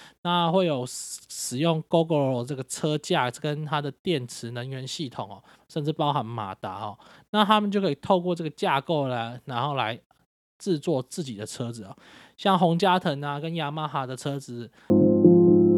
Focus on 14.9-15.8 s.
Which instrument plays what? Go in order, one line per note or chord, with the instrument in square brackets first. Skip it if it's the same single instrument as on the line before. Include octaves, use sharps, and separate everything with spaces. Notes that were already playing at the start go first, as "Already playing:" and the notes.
Already playing: [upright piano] G#2 F3 C4
G#2
F3
G#2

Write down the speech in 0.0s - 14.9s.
那会有使用 Google 这个车架跟它的电池能源系统哦，甚至包含马达哦，那他们就可以透过这个架构来，然后来制作自己的车子啊，像红加藤啊跟雅马哈的车子。